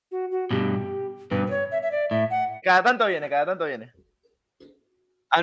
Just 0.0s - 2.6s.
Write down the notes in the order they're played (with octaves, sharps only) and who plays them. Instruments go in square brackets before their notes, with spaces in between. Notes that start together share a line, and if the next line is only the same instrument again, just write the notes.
[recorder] F#4
F#4
[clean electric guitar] G2 B2 [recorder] G4
[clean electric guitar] G2 B2 [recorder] B4
[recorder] B4
C#5
E5
E5
D5
[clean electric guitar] A2 [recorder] E5
[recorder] F#5